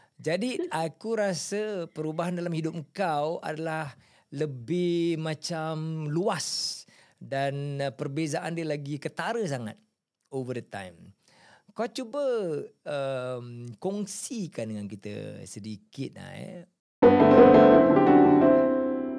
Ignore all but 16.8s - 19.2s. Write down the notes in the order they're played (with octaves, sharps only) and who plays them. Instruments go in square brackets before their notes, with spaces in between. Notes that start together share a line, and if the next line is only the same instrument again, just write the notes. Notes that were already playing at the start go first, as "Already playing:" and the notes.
[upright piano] G2 B3
D3 A3
C4
G2 B3
D3 A3 C4
F#2 C4 E4
D3
G4
F#2 D4 F#4
D3
C4 E4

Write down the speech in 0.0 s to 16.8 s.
Jadi aku rasa perubahan dalam hidup kau adalah lebih macam luas dan uh, perbezaan dia lagi ketara sangat over the time. Kau cuba um, kongsikan dengan kita sedikit lah eh.